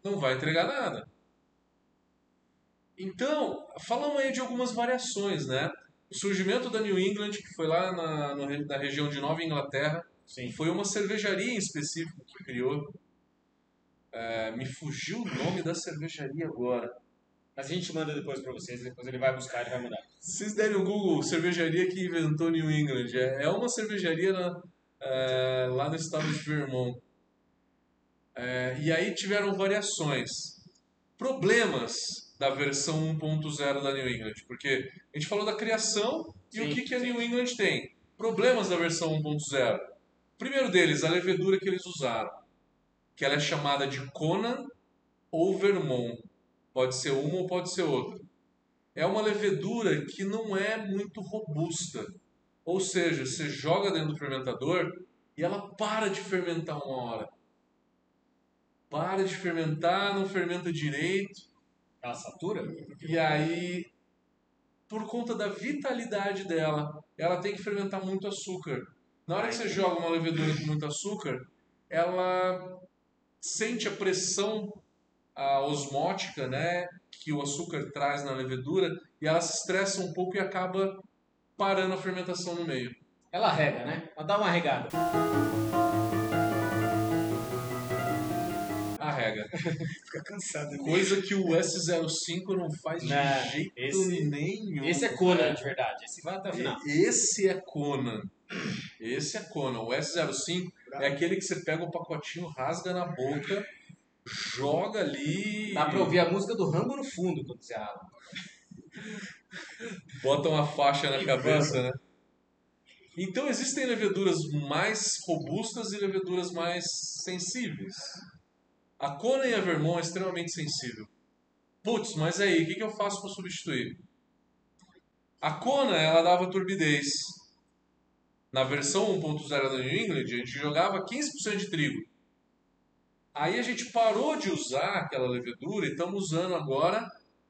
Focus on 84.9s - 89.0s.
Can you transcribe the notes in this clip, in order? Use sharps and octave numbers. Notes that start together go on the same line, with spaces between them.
E3 F4
E3 G#4
A2 D4
A2
A2 F4
A2
A2 D5
E3 F5
A2 D5
B4
A2 D5
F5
A2
E3
B2
B2
B2 E5
B2 E5
F5
G#2 E5
F3
F3 F5
G#2 E5